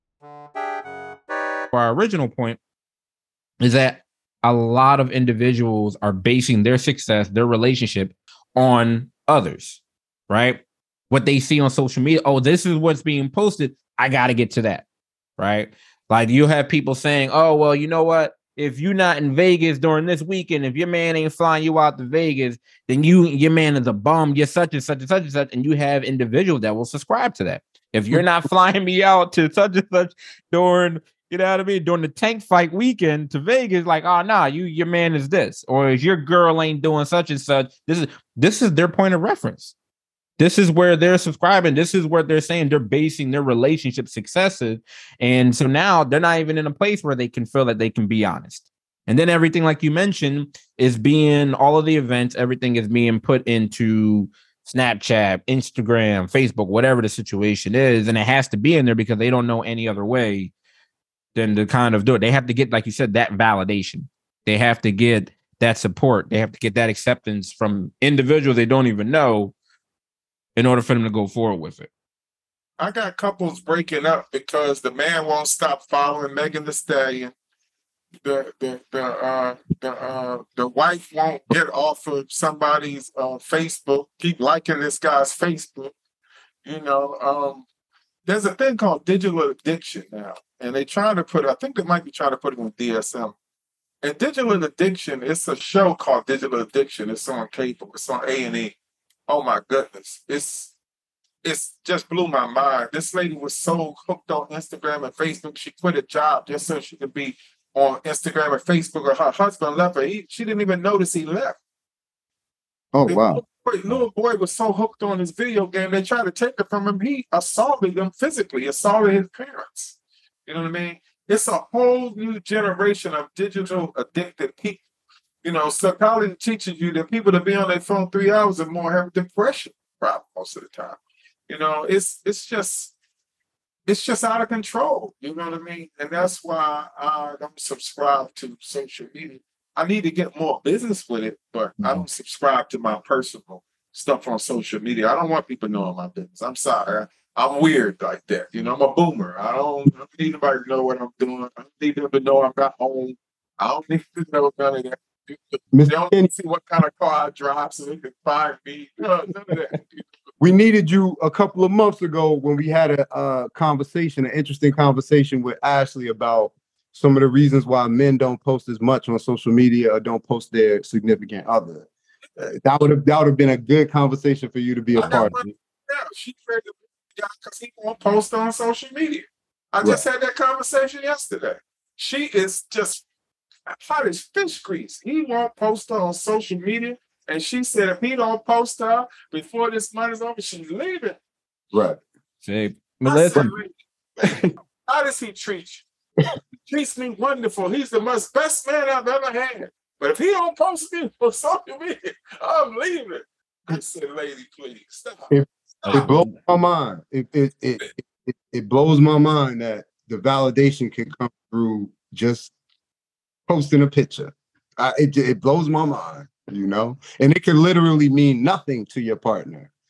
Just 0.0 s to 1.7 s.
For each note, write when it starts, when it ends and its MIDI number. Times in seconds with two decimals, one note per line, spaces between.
0.22 0.46 50
0.55 0.79 62
0.55 0.79 67
0.55 0.79 68
0.55 0.79 76
0.55 0.79 79
0.84 1.13 42
0.84 1.13 49
0.84 1.13 78
1.29 1.64 63
1.29 1.64 67
1.29 1.64 71
1.29 1.64 73
1.29 1.64 74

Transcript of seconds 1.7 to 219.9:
our original point is that a lot of individuals are basing their success, their relationship on others, right? What they see on social media. Oh, this is what's being posted. I got to get to that, right? Like you have people saying, "Oh, well, you know what? If you're not in Vegas during this weekend, if your man ain't flying you out to Vegas, then you your man is a bum. You're such and such and such and such." And you have individuals that will subscribe to that. If you're not flying me out to such and such during you know what I mean? During the tank fight weekend to Vegas, like, oh nah, you your man is this, or if your girl ain't doing such and such. This is this is their point of reference. This is where they're subscribing. This is where they're saying they're basing their relationship successes. And so now they're not even in a place where they can feel that they can be honest. And then everything, like you mentioned, is being all of the events, everything is being put into Snapchat, Instagram, Facebook, whatever the situation is. And it has to be in there because they don't know any other way than to kind of do it. They have to get, like you said, that validation. They have to get that support. They have to get that acceptance from individuals they don't even know in order for them to go forward with it. I got couples breaking up because the man won't stop following Megan Thee Stallion. The the the uh, the uh, the wife won't get off of somebody's uh, Facebook. Keep liking this guy's Facebook. You know, um, there's a thing called digital addiction now, and they're trying to put. I think they might be trying to put it on DSM. And digital addiction, it's a show called Digital Addiction. It's on cable. It's on A and E. Oh my goodness, it's it's just blew my mind. This lady was so hooked on Instagram and Facebook, she quit a job just so she could be on Instagram and Facebook. Or her husband left her. He, she didn't even notice he left. Oh The wow. Little boy, little boy was so hooked on his video game, they tried to take it from him. He assaulted them physically, assaulted his parents. You know what I mean? It's a whole new generation of digital addicted people. You know, psychology teaches you that people that be on their phone three hours or more have depression problem most of the time. You know, it's it's just it's just out of control. You know what I mean? And that's why I don't subscribe to social media. I need to get more business with it, but I mm-hmm. don't subscribe to my personal stuff on social media. I don't want people knowing my business. I'm sorry. I'm weird like that. You know, I'm a boomer. I don't, I don't need nobody to know what I'm doing. I don't need them to know I'm not home. I don't need to know none of that. They Mr. need to see what kind of car I drive so they can find me. No, none of that. we needed you a couple of months ago when we had a uh, conversation, an interesting conversation with Ashley about some of the reasons why men don't post as much on social media or don't post their significant other. Uh, that would have that would have been a good conversation for you to be a part of. Yeah, she because he won't post on social media. I just had that conversation yesterday. She is just hot as fish grease. He won't post her on social media. And she said if he don't post her before this month is over, she's leaving. Right. See, I said, how does he treat you? He treats me wonderful. He's the most best man I've ever had. But if he don't post me for social media, I'm leaving. I said, lady, please stop. If- Stop. It um, blows my mind. It it, it it it blows my mind that the validation can come through just posting a picture. I, it it blows my mind, you know, and it could literally mean nothing to your partner.